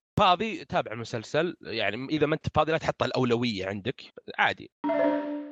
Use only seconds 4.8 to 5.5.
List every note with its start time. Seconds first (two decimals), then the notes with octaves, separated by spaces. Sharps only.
4.84 D4
4.89 E5
4.94 D5
4.99 C5
5.04 D4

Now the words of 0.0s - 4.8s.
فاضي تابع المسلسل يعني إذا ما أنت فاضي لا تحط الأولوية عندك. عادي.